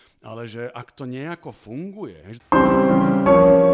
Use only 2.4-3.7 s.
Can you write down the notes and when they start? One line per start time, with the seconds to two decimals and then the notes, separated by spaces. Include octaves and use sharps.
2.52 C#3 E3 G3 C4 C5 C6
2.89 C#3 E3 G3
3.26 F3 A#3 C#4 C#5 C#6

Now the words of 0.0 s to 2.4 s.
Ale že ak to nejako funguje, hej?